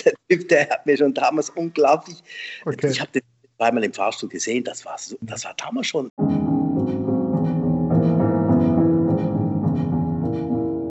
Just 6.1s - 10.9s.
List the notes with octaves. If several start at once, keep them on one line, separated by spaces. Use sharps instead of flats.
F#1 E2 D#3 G#3 C#4
F#1 E2 D#3 G#3 C#4
G#1 G#2 F#3
G#1 G#2 F#3
E1 E2 D#3
E1 E2 D#3
A#1 G#2 E3 A#3
A#1 G#2 E3 A#3
F#1 F#2 E3 B3 E4
F#1 F#2 E3 B3 E4
A#1 G#2 D#3
A#1 G#2 D#3
F#1 E2 C#3
F#1 E2 C#3
A#2 A#3 E4
A#2 A#3 E4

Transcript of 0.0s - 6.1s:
Der Typ, der hat mir schon damals unglaublich. Okay. Ich habe den zweimal im Fahrstuhl gesehen. Das war, so, das war damals schon.